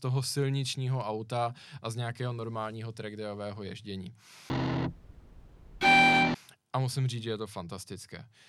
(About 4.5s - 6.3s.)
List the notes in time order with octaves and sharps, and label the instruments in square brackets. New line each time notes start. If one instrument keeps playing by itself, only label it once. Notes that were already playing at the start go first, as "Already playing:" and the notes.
Already playing: [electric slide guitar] E2 C3 E3
[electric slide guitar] E3 B3 D4 F#4 [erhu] G5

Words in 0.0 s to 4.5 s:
toho silničního auta a z nějakého normálního trackdayového ježdění.